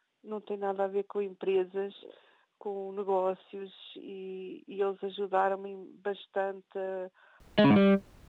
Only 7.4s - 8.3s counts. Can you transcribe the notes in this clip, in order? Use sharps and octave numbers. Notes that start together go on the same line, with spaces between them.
G#3
C#3
G#2
G3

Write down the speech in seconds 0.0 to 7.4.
não tem nada a ver com empresas, com negócios e, e eles ajudaram-me bastante a,